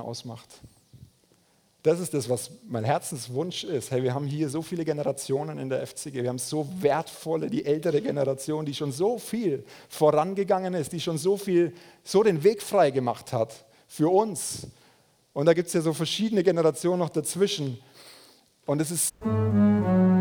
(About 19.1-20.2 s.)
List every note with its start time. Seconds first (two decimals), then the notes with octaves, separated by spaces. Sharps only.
19.24 G#2 A3
19.53 G#3
19.82 F#3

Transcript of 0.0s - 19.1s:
ausmacht. Das ist das, was mein Herzenswunsch ist. Hey, wir haben hier so viele Generationen in der FCG. Wir haben so wertvolle, die ältere Generation, die schon so viel vorangegangen ist, die schon so viel, so den Weg frei gemacht hat für uns. Und da gibt es ja so verschiedene Generationen noch dazwischen. Und es ist